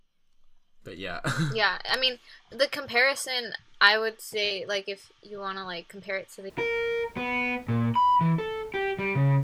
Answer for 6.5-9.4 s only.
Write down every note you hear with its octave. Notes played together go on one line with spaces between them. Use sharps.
A#4
B3
A#2
B5
E3
A4
G4
G3
C#3